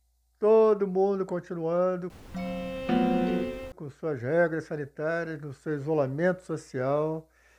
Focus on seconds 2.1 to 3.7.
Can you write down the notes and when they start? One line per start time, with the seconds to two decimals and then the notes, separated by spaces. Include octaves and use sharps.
2.35 F#3 C4 F5 C#7
2.89 F3 F#3 A3 B3
3.27 F#4 A4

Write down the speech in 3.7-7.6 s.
com suas regras sanitárias, no seu isolamento social,